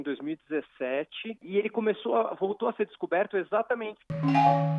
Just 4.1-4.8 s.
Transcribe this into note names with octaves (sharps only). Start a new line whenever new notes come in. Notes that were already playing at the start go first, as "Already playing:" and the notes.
Already playing: D#3
C#4
G5
F5 G#5
D#3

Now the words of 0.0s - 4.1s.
2017 e ele começou a, voltou a ser descoberto exatamente